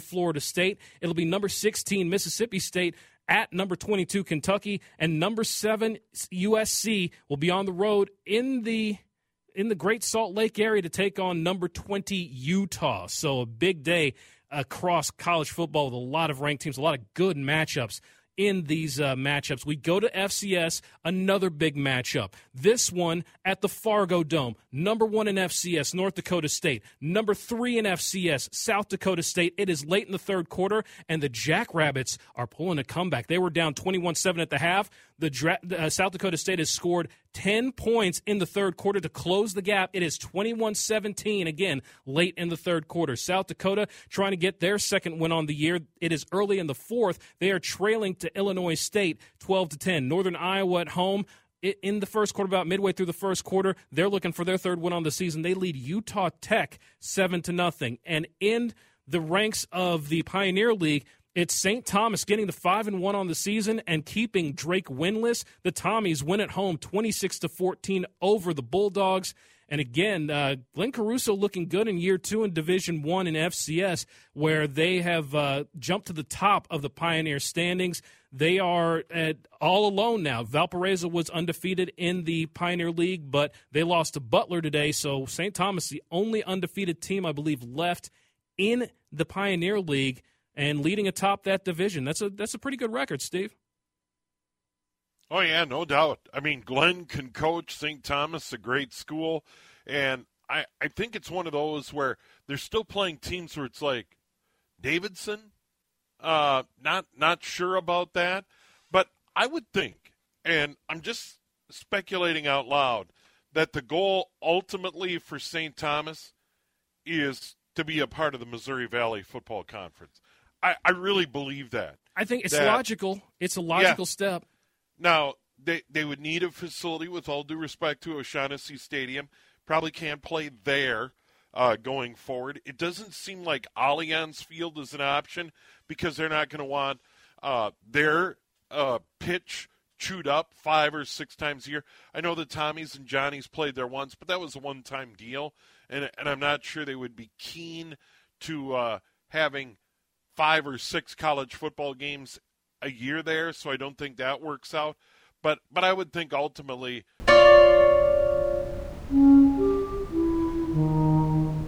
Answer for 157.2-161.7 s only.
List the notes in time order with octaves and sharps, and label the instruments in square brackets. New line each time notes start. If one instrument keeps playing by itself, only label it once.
[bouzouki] F4 C#5 D5
[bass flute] C#4
G4
E4
D#3